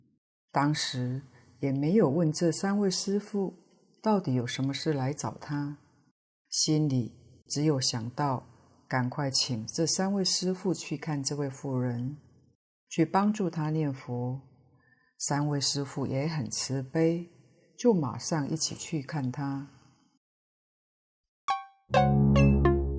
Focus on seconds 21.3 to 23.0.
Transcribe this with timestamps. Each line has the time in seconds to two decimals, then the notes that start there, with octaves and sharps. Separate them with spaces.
21.48 G5 C#6
21.94 C#2 C5 C#5 F#5
22.36 C#5 C7 E7
22.65 F4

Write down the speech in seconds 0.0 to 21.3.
当时也没有问这三位师父到底有什么事来找他，心里只有想到赶快请这三位师父去看这位妇人，去帮助他念佛。三位师父也很慈悲，就马上一起去看他。